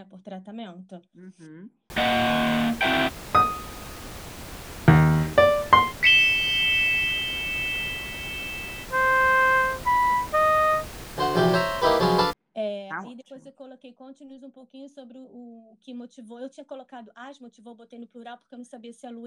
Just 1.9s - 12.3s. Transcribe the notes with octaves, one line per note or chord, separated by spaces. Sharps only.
A#3 D#5 F#5
C4 E4 F#4 E5 G5
D#6
D#2
D5
C6
B6 C#7 E7 G7
C5
B5
D#5
D2 C5 F#5
A#1 E2 C3 F#4 G4
C5 C#5 E5 A#5
A#3 D#4 E4 G4 B4
F3 F#3 G#3 B3 C#4
D4 A4 B4 F5 A5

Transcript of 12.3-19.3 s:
É, tá e ótimo. depois eu coloquei conte-nos um pouquinho sobre o, o, que motivou. Eu tinha colocado as motivou, botei no plural porque eu não sabia se a Lu